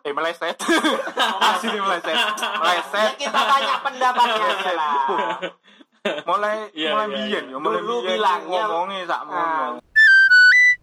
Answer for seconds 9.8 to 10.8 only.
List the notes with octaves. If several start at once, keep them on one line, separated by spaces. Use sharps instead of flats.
A6
G6
F#6
B6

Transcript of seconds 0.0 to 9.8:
Eh meleset. Masih nih meleset. Meleset. Ya kita tanya pendapatnya aja lah. Mulai Iya, mulai iya, biyen iya. yo, mulai Dulu bilangnya ngomongnya sak Nah, mono.